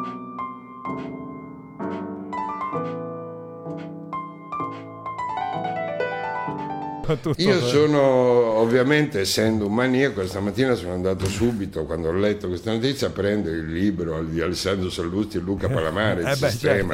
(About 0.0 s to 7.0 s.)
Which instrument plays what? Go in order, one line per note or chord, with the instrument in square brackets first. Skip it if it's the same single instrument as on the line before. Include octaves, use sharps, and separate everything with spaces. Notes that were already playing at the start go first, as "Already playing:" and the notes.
Already playing: [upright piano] C2 B2 F#3 [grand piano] D6
[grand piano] C6
[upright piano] E1 D2 C3 F#3 [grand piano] C6
[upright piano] G1 G2 F#3 A3
[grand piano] B5
A5
D6
C6
[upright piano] A1 A2 E3 B3 [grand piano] D6
[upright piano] G1 G2 E3
[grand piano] C6
D6
[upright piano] A1 A2 E3 [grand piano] C6
[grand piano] C6
B5
A5
F#5
G5
[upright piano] B1 A2 E3 [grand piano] F#5
[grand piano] F#5
E5
D5
B4
G5
A5
B5
[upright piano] E2 D3 G3 [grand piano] A5
[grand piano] A5
G5
A5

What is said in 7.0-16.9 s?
Tutto, Io torna. sono ovviamente, essendo un maniaco, stamattina sono andato subito quando ho letto questa notizia a prendere il libro di Alessandro Sallusti e Luca Palamara. Il eh beh, sistema.